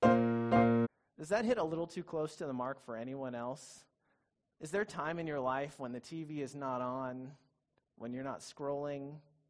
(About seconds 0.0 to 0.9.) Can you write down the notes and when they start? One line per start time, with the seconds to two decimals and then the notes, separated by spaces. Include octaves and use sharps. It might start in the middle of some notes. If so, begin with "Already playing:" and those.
0.02 A#2 A#3 C5 F5
0.51 A#3 C5 F5
0.56 A#2